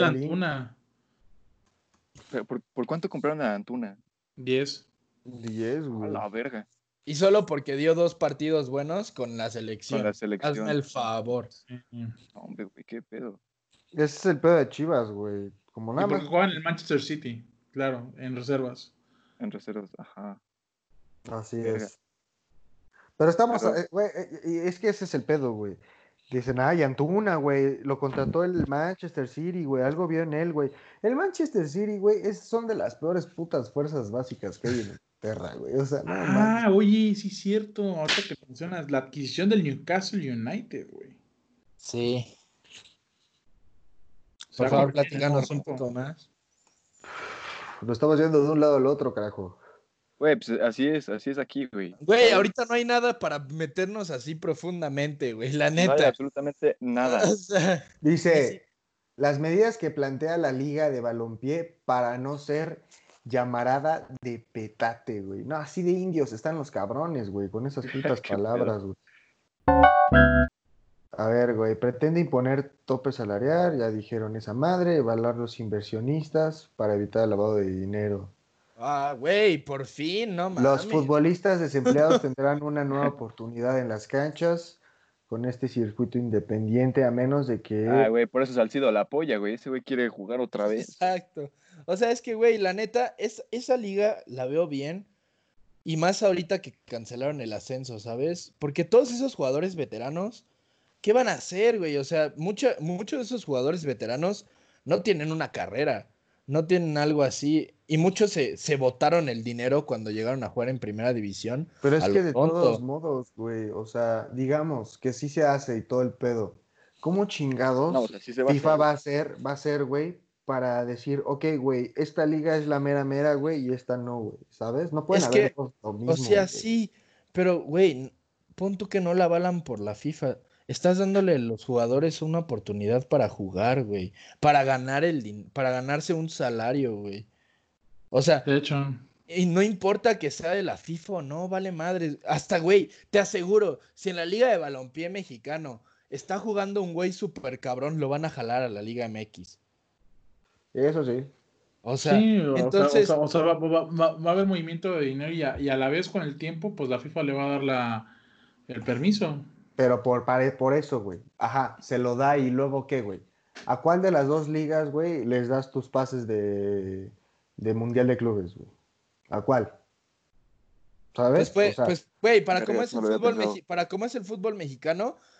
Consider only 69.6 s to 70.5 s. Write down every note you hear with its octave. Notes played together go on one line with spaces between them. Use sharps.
D2 C#4 C5 F#5 A5
D5 F#5 G5 C#6
C#2 B3 E5 F6 G6 G#6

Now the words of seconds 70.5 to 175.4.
A ver, güey, pretende imponer tope salarial, ya dijeron esa madre, evaluar los inversionistas para evitar el lavado de dinero. ah, güey, por fin, no mames. Los futbolistas desempleados tendrán una nueva oportunidad en las canchas con este circuito independiente, a menos de que... Ah, güey, por eso Salcido la apoya, güey. Ese güey quiere jugar otra vez. Exacto. O sea, es que, güey, la neta, es, esa liga la veo bien. Y más ahorita que cancelaron el ascenso, ¿sabes? Porque todos esos jugadores veteranos, ¿qué van a hacer, güey? O sea, mucha- muchos de esos jugadores veteranos no tienen una carrera, no tienen algo así. Y muchos se, se botaron el dinero cuando llegaron a jugar en primera división. Pero es que de tonto. todos modos, güey, o sea, digamos que sí se hace y todo el pedo. ¿Cómo chingados No, o sea, sí se va a FIFA hacer. va a ser, va a ser, güey, para decir, ok, güey, esta liga es la mera mera, güey, y esta no, güey, ¿sabes? No pueden Es haber que, lo mismo. O sea, sí, pero, güey, pon tú que no la avalan por la FIFA. Estás dándole a los jugadores una oportunidad para jugar, güey. Para ganar el para ganarse un salario, güey. O sea, De hecho, y no importa que sea de la FIFA o no, vale madre. Hasta, güey, te aseguro, si en la Liga de Balompié Mexicano está jugando un güey súper cabrón, lo van a jalar a la Liga MX. Eso sí. O sea, sí, o sea, entonces, o sea, o sea, va, va- va- va a haber movimiento de dinero y a, y a la vez con el tiempo, pues la FIFA le va a dar la, el permiso. Pero por, por eso, güey. Ajá, se lo da y luego qué, güey. ¿A cuál de las dos ligas, güey, les das tus pases de, de Mundial de Clubes, güey? ¿A cuál? ¿Sabes? Pues, pues, O sea, pues, güey, para cómo es el fútbol mexi- para cómo es el fútbol mexicano,